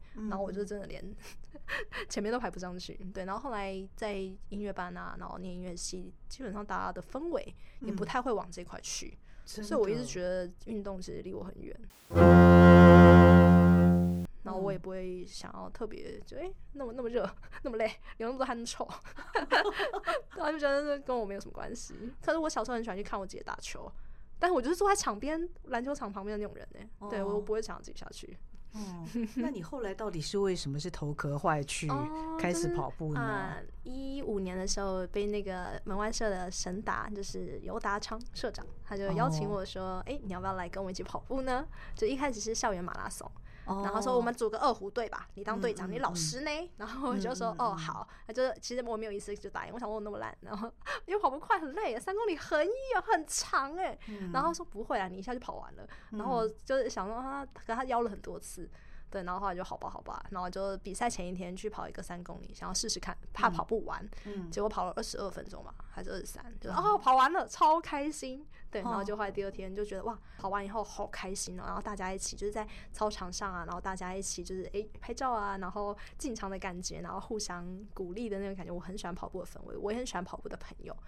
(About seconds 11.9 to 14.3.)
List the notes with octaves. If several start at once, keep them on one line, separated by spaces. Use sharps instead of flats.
F2 F3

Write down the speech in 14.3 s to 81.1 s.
然后我也不会想要特别就哎、欸、那么那么热那么累，流那么多汗臭，然后就觉得这跟我没有什么关系。可是我小时候很喜欢去看我姐打球，但是我就是坐在场边篮球场旁边的那种人呢、欸，对我不会想要自己下去。哦，那你后来到底是为什么是头壳坏去开始跑步呢？一五、哦就是呃、年的时候被那个门外社的神达，就是尤达昌社长，他就邀请我说：“哎、哦欸，你要不要来跟我一起跑步呢？”就一开始是校园马拉松。然后说我们组个二胡队吧，你当队长，嗯、你老师呢？嗯、然后我就说、嗯、哦好，他就其实我没有意思就答应，我想我那么烂，然后因为跑不快很累，三公里很远很长哎，嗯、然后说不会啊，你一下就跑完了，然后我就是想说他，可他邀了很多次。对，然后后来就好吧，好吧，然后就比赛前一天去跑一个三公里，想要试试看，怕跑不完，嗯，结果跑了二十二分钟吧，还是二十三，就哦跑完了，超开心，对，然后就后来第二天就觉得哇，跑完以后好开心哦，然后大家一起就是在操场上啊，然后大家一起就是哎拍照啊，然后进场的感觉，然后互相鼓励的那种感觉，我很喜欢跑步的氛围，我也很喜欢跑步的朋友。